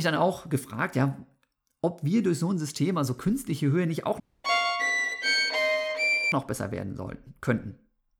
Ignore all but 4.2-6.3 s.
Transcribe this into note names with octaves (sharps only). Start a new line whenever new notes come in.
F5 C#6
B6
G6 C#7
D#5 C6
D7